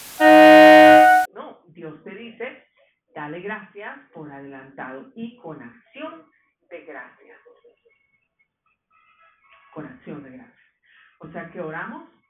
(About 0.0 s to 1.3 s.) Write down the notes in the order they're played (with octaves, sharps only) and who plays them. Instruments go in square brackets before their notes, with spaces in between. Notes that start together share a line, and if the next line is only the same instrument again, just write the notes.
[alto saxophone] D#4 [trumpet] F#5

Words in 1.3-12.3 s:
No, Dios te dice, Dale gracias por adelantado y con acción de gracias. Con acción de gracias. O sea que oramos,